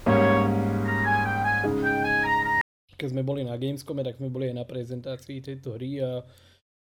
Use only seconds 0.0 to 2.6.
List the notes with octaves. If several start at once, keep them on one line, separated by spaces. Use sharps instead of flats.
G#2 G3 A#3 C#4 C#5
A#5
G#5
G5
G#5
C#3 G#3 D#4
G5
G#5
A#5
A#5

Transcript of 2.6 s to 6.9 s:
keď sme boli na Gamescome, tak sme boli aj na prezentácii tejto hry a